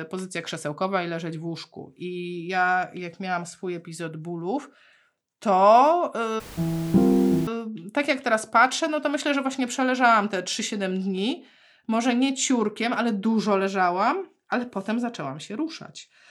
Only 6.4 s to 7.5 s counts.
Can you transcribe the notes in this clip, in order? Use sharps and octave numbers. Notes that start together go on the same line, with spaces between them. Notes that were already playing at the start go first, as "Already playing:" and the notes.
E3
G3 C4 F4 A#4
E3